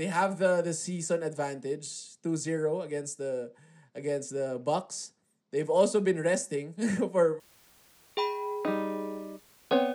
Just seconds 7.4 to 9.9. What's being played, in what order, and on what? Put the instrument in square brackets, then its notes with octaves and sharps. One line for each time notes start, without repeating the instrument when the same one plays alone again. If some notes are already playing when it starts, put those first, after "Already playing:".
[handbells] G#4 G5 B5
[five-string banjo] G3 D#4
[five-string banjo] B3 C4 C#5 [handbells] D5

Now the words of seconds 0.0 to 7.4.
they have the the season advantage 2-0 against the against the Bucks. They've also been resting for